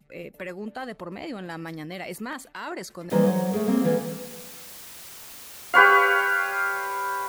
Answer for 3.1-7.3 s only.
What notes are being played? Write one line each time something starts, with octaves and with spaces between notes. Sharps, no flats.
E3 F3 G3 A#3 D#4 G4
F#3 F#4 C5 F#5
A3 G#4 A#4
A#3 C4 G#4
D3 E3 F3 A#3 B3
G4 B4 C#5 F5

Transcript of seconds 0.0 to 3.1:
eh, pregunta de por medio en la mañanera. Es más, abres con